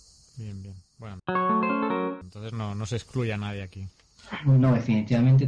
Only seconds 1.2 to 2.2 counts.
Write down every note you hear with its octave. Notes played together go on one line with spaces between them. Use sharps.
F#3
C#5
A3
C5
C#4
A4
F#3 A#4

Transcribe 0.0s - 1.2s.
Bien, bien. Bueno,